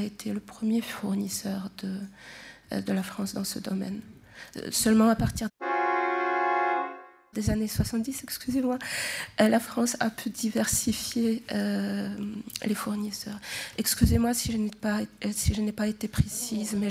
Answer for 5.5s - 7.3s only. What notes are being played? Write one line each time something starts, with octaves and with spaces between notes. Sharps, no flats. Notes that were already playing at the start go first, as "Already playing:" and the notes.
C#4 F4 F#4 G#4 C5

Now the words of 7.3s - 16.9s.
des années 70, excusez-moi, euh, la France a pu diversifier les fournisseurs. Excusez-moi si je n'ai pas, si je n'ai pas été précise, mais